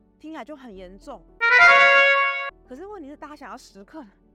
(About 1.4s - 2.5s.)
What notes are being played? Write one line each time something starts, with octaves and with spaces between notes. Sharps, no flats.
A#4
B4
F5
C#5